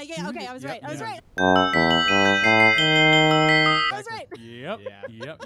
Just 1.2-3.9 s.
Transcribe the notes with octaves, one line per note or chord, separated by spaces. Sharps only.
F#2 G6
E6
E2 B6
F#7
G2 D#7
G6
A2 C7
C7
D#3 G7
G7
G7
E6
B6
D#6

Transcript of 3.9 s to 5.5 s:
I was right. Yep. Yeah. Yep.